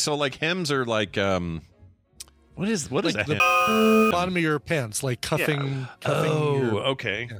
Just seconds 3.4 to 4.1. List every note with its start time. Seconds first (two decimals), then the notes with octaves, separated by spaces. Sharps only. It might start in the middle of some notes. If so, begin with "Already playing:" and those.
Already playing: F#4 C5 D#6 D#7
3.67 A3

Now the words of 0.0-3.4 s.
So like hems are like um, what is what is like a the hem?